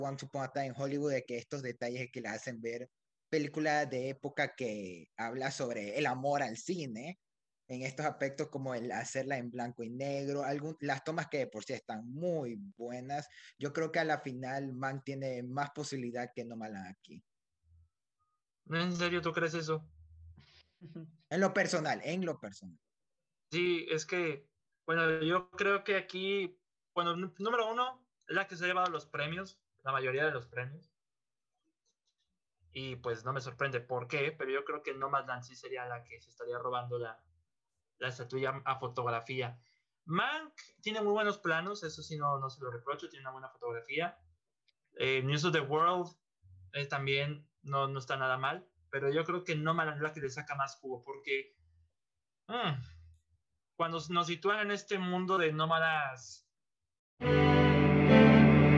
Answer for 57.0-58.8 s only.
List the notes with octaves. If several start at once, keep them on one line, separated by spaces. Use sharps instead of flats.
E2 D3 G3 B3
A3 C4